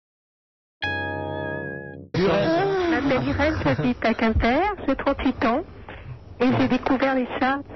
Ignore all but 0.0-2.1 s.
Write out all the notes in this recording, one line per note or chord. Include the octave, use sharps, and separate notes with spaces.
C#2 F#2 D3 D#4 G#5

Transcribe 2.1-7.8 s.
Je m'appelle Irène, j'habite à Quimper, j'ai 38 ans. Et j'ai découvert les charts